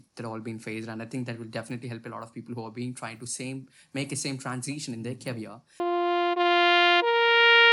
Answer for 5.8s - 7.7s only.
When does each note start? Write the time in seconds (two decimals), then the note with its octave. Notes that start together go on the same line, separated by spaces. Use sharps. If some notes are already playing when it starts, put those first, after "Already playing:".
Already playing: F4
6.37 F4
7.03 A#4